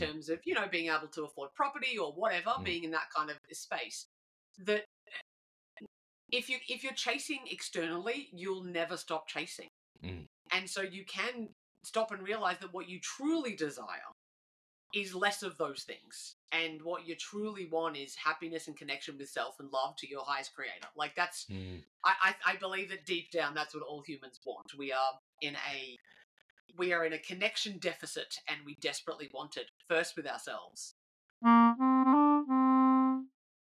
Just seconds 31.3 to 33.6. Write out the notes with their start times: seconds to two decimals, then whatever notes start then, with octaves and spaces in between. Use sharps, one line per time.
31.44 A#3
31.78 C4
32.04 C4
32.14 D4
32.47 C4